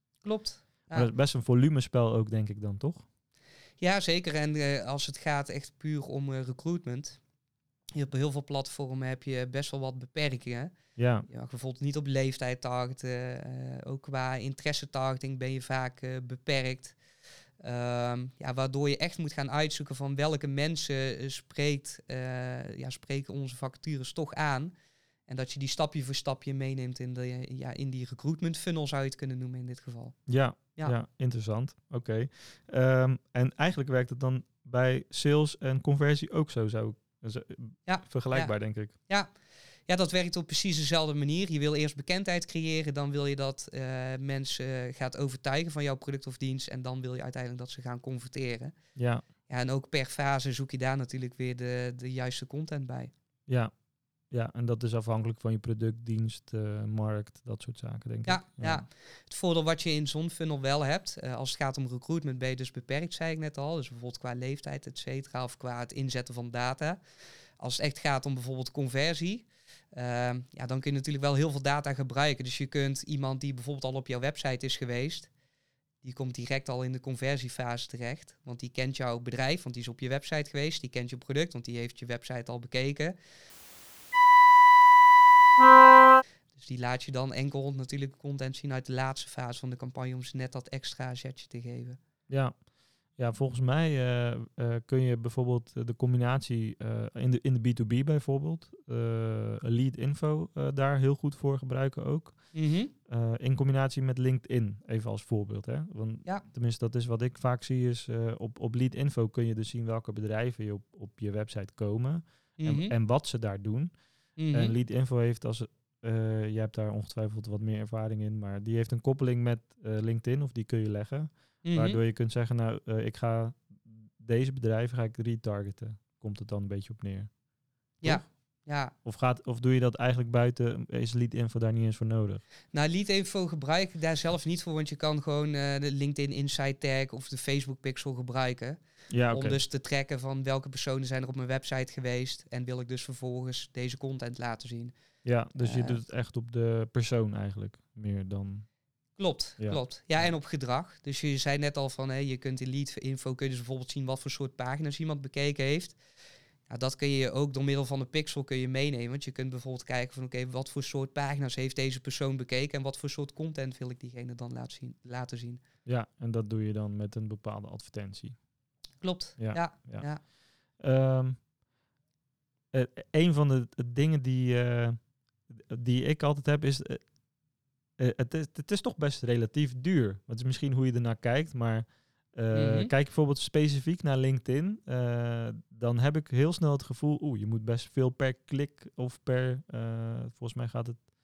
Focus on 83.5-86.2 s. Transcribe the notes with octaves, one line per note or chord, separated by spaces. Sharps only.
B5
C4